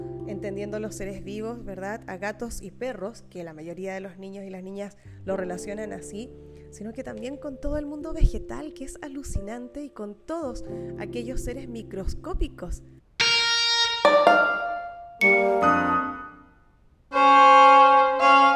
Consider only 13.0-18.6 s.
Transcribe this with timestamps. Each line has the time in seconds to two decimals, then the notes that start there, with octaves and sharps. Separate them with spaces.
13.21 A#4
14.05 D5
14.27 F5
15.21 G3 A#3 C#7
15.62 F2 D4 D#6 F#6
17.14 C#4 C5
18.20 C#4 F5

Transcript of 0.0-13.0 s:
entendiendo los seres vivos, ¿verdad? A gatos y perros, que la mayoría de los niños y las niñas lo relacionan así, sino que también con todo el mundo vegetal, que es alucinante, y con todos aquellos seres microscópicos